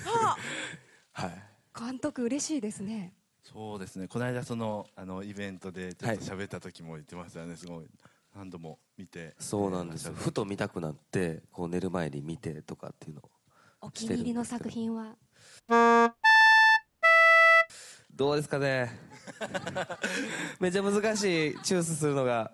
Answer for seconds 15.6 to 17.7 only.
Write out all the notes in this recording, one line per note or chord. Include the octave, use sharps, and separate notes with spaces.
A#3
A5
E5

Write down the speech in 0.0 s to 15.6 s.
あ。はい。監督嬉しいですね。そうですね。この間そのあのイベントでちょっと喋った時も言ってましたよね、すごい何度も見てそうなんですよ。えーふと見たくなってこう寝る前に見てとかっていうのをお気に入りの作品は？